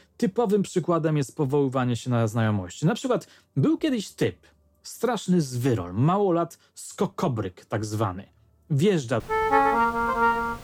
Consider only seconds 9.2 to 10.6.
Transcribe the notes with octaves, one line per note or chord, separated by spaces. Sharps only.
A4
C#4 A4
A4
A#3
A#4
A#3
C5
A#3
A#4
A#3